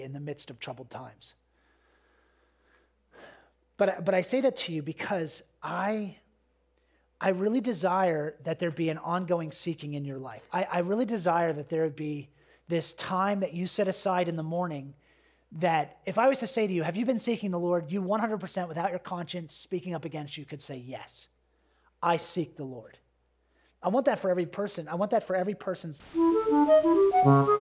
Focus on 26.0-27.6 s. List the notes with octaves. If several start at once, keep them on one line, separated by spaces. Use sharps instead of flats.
E4
A4
D4
D#5
E4
G4
F#5
C#3
G#4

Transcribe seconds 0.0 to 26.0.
in the midst of troubled times. But, but I say that to you because I, I really desire that there be an ongoing seeking in your life. I, I really desire that there be this time that you set aside in the morning that if I was to say to you, Have you been seeking the Lord? You 100% without your conscience speaking up against you could say, Yes, I seek the Lord. I want that for every person. I want that for every person's